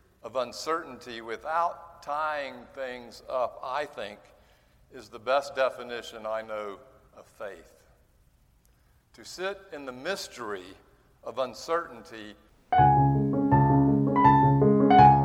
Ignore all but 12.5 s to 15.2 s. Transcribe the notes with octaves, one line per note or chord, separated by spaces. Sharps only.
F#5
C#2 G#5
C#3
G#3
C#4
C#2 A5
C#3
G#3
C#4
B5
C#2 A5
C#3
G#3
C#4
F#5
C#2 G#5